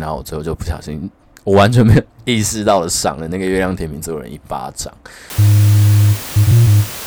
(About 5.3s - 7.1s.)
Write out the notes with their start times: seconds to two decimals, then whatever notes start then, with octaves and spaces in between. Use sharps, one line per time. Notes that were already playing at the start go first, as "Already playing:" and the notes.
5.38 G#2
6.36 G#2
6.47 G#2
6.51 A#2
6.66 G#2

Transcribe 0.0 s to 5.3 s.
然后我最后就不小心，我完全没有意识到的赏了那个月亮天秤座人一巴掌。